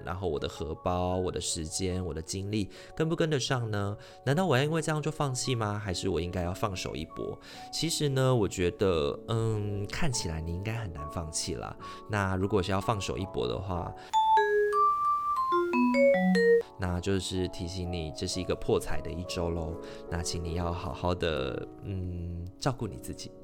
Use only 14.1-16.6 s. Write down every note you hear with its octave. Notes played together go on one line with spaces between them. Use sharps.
A5
G#4
D6
D6
C6
F4
B3
C#5
F#3
A#4